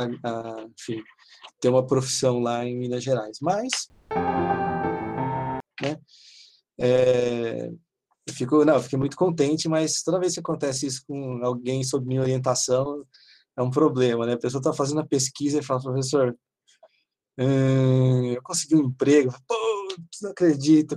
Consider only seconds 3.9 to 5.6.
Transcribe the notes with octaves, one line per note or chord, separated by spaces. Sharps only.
A4
F2 G4
G4
G1
F4
B2 G4
E2
E3 A4
A2
C3
C2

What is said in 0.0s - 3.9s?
a, enfim, ter uma profissão lá em Minas Gerais. Mas,